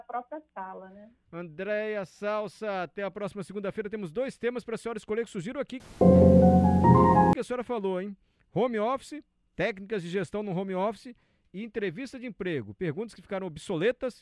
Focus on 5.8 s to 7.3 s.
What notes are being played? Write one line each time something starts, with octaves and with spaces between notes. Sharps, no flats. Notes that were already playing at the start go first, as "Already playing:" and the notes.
F2 C#3 F#3 A#3 C5
C5
F#5
G#5
C3 F3 G#3 A#5
C6
A#5
G#5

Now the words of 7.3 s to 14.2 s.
que a senhora falou, hein? Home office, técnicas de gestão no home office e entrevista de emprego. Perguntas que ficaram obsoletas